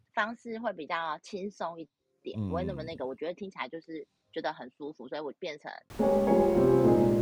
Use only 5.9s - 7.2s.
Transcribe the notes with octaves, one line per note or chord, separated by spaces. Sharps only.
G#3 C#4 G4 C#5
G3 C#4 F4 G#4 C#5
C3 G3 C4 F4
A#2 G#3 D#4 G#4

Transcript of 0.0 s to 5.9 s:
方式会比较轻松一点，不会那么嗯那个，我觉得听起来就是觉得很舒服，所以我变成